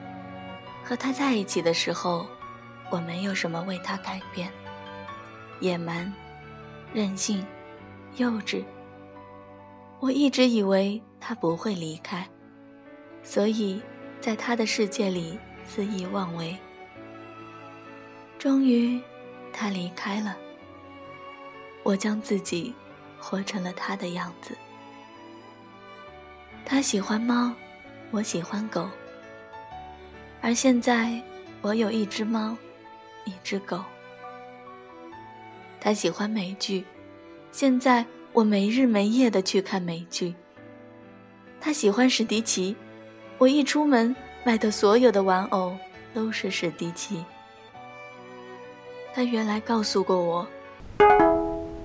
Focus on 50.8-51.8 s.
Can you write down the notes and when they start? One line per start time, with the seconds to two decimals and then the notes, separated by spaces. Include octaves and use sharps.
51.00 G#4
51.10 F#5
51.20 E4